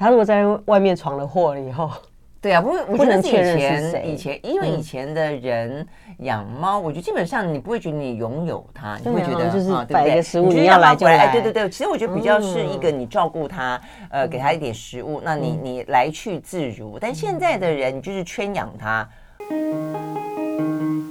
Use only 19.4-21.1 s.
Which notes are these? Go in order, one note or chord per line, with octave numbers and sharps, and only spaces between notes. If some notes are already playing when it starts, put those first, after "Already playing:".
Already playing: G#4
D#4
D#3
G#4
G#4
D#4
D#3
D#3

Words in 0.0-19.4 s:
它如果在外面闯了祸了以后。对啊，不，我觉得以前以前，因为以前的人养猫，我觉得基本上你不会觉得你拥有它，你会觉得就是摆个食物，你要来就来。对对对，其实我觉得比较是一个你照顾它，呃，给它一点食物，那你你来去自如。但现在的人，你就是圈养它。